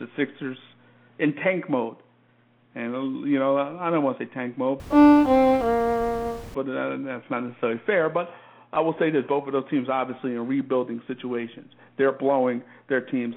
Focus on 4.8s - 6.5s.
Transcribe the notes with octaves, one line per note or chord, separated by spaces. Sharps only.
D4
C4
A#3